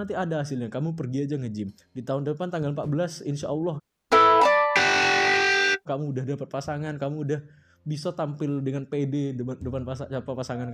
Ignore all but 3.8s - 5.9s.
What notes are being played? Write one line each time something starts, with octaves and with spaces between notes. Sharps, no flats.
E4 A4 B4
D5 A5 B5
G4 F#5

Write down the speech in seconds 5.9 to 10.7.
kamu udah dapat pasangan. Kamu udah bisa tampil dengan PD depan depan pas, pasangan